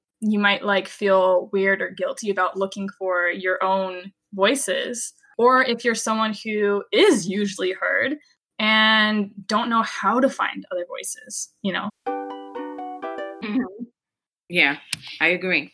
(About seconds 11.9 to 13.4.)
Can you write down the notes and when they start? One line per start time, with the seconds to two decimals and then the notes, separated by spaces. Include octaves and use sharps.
12.06 D4 G4 B4 G5
12.30 B5
12.55 D4 F#4 B4 A#5
12.78 F#5
13.02 E4 G4 B4 E5
13.18 D5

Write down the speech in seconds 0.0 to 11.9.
you might like feel weird or guilty about looking for your own voices, or if you're someone who is usually heard and don't know how to find other voices, you know.